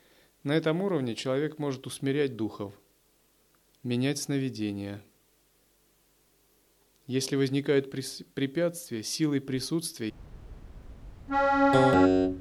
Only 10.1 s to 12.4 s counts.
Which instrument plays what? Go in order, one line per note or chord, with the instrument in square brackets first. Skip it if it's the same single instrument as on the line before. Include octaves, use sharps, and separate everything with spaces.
[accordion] C#4
[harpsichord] C3
F#2